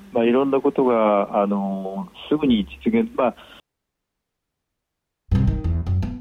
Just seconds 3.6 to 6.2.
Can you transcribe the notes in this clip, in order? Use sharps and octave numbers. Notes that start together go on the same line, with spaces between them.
G2 C3
D#3
E2
F#2
B3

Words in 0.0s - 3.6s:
まあ、いろんなことがあのすぐに実現、まあ